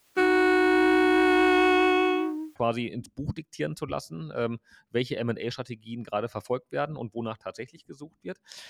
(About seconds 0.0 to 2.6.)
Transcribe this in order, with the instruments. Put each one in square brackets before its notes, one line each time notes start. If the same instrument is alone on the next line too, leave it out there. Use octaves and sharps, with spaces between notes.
[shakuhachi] D#4 [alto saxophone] F#4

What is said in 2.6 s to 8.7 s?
quasi ins Buch diktieren zu lassen, ähm, welche M&A-Strategien gerade verfolgt werden und wonach tatsächlich gesucht wird.